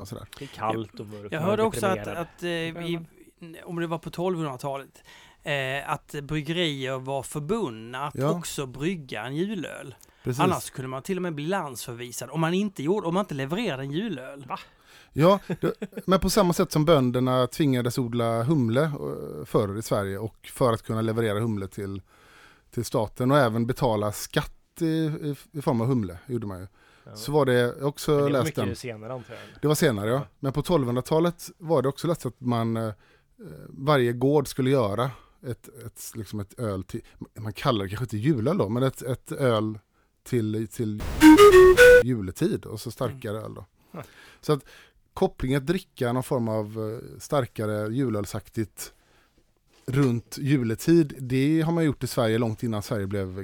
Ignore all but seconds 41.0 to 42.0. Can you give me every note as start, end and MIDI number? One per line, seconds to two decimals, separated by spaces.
41.21 41.36 63
41.37 41.51 68
41.52 41.71 66
41.77 41.97 71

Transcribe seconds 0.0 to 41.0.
och sådär. Det är kallt och mörkt. Jag hörde också att, att eh, i, om det var på 1200-talet, eh, att bryggerier var förbundna att Ja. också brygga en julöl. Precis. Annars kunde man till och med bli landsförvisad om man inte, gjorde, om man inte levererade en julöl. Ja, det, men på samma sätt som bönderna tvingades odla humle eh, förr i Sverige och för att kunna leverera humle till, till staten och även betala skatt i, i, i form av humle, gjorde man ju. Ja. Så var det jag också Men det var läst mycket den. senare antar jag. Det var senare ja. Ja. Men på 1200-talet var det också lätt att man eh, varje gård skulle göra ett, ett, liksom ett öl till, man kallar det kanske inte julöl då, men ett, ett öl till, till